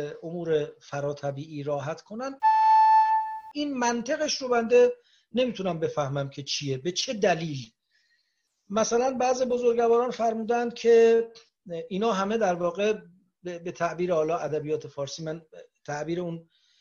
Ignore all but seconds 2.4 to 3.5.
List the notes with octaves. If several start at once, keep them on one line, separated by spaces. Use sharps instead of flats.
A5